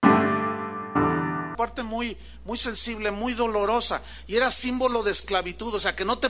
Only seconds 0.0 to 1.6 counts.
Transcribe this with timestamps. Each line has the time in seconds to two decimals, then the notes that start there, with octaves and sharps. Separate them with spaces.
0.03 G2 D3 A3 D4 G4
0.95 E2 D3 G3 D4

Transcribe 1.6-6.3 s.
parte muy, muy sensible, muy dolorosa. Y era símbolo de esclavitud, o sea, que no te